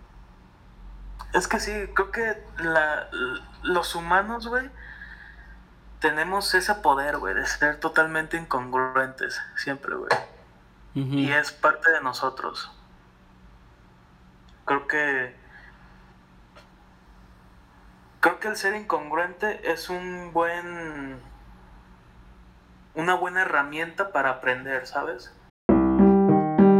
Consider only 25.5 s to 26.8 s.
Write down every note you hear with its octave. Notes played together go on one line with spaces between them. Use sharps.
C2
G3
D#3
G3